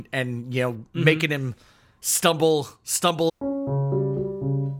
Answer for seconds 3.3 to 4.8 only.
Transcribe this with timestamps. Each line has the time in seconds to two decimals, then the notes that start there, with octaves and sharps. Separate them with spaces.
3.41 C#4
3.67 C#3
3.92 G3
4.17 G3
4.41 C#3